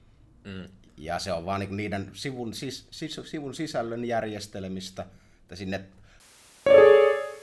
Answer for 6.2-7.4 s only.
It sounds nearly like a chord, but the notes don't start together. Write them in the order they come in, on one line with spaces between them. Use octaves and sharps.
C#5 D5 A4 G#4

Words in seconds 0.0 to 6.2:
Mm. Ja se on vaan niin niiden sivun, sis, sis, sivun sisällön järjestelemistä, että sinne